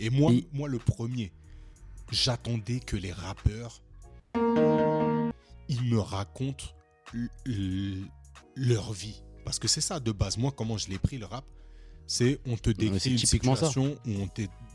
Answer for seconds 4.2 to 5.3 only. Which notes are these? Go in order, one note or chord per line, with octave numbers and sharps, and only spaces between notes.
A#3
D#3
D#3
A#3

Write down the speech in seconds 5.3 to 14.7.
ils me racontent leur vie. Parce que c'est ça de base. Moi, comment je l'ai pris le rap, c'est on te décrit une typiquement ça. situation où on t'est